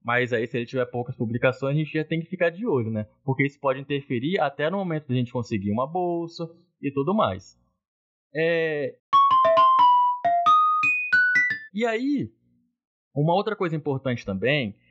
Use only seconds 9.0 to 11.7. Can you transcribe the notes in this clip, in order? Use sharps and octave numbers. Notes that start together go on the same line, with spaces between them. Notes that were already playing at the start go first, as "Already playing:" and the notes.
C#6
C6
E5
C6
B5
F5
D#6
D#7
F#6
B6
A6